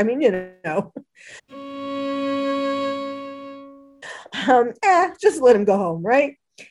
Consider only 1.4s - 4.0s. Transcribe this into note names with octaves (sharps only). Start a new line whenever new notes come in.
C#4 C#5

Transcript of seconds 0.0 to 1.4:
I mean, you know,